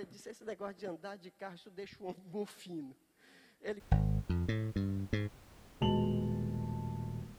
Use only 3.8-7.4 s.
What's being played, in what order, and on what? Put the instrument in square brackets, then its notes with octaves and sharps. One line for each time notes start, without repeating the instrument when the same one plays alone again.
[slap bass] G#1
F2
A2
G2
G#2
[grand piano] D#1 B2 G#3 A5 F7 F#7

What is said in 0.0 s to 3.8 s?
ele disse: esse negócio de andar de carro, isso deixa o homem fino. Ele